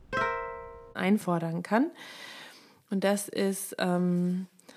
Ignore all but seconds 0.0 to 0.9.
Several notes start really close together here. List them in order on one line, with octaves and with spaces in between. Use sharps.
C5 E5 A#4